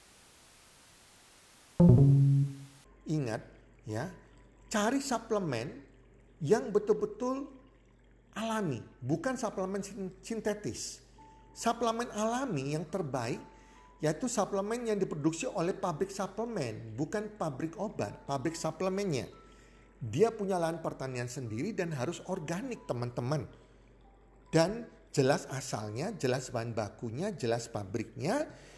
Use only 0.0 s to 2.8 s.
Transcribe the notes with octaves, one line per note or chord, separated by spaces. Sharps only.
F3
B2
C#3